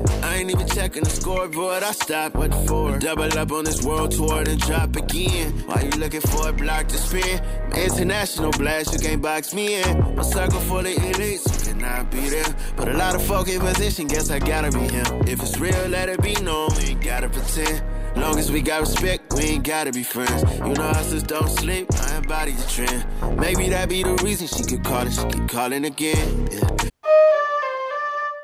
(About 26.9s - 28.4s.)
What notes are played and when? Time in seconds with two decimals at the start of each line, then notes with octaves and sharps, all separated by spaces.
27.05 D#5
27.34 D5
27.62 C5
27.91 D5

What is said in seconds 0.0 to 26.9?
I ain't even checking the scoreboard, I stopped. What for? Double up on this world tour, then drop again. Why you looking for a block to spin? International blast, you can't box me in. A circle full of elites, you cannot be there. But a lot of folk in position, guess I gotta be him. If it's real, let it be known, we ain't gotta pretend. Long as we got respect, we ain't gotta be friends. You know hustlers don't sleep, my body's the trend. Maybe that be the reason she keep calling, she keep calling again. Yeah.